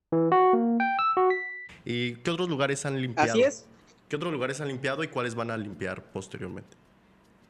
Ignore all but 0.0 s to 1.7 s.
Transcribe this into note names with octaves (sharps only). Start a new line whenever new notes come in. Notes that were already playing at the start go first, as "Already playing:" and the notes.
E3
F#4
A#3
G5
E6
F#4
B6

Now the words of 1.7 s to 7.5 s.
¿Y qué otros lugares han limpiado? Así es. ¿Qué otros lugares han limpiado y cuáles van a limpiar posteriormente?